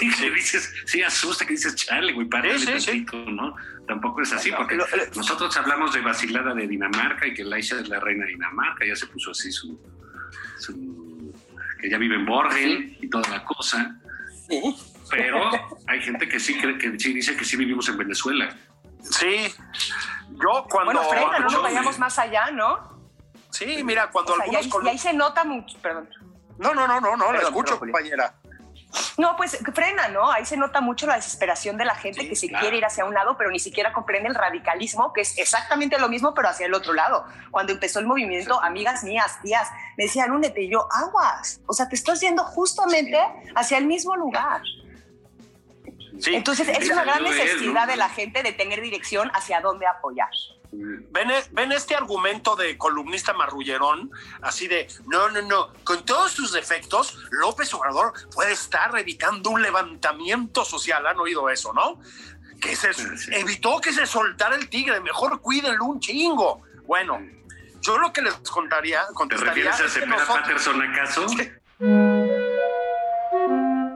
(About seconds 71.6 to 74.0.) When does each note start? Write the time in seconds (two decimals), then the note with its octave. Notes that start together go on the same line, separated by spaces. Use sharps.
71.81 G#3 B4
72.28 C#5
72.60 F5
73.32 F#4
73.48 C4